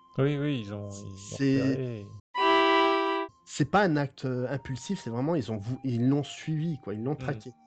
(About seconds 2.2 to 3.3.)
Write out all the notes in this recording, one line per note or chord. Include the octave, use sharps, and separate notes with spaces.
E4 G4 B5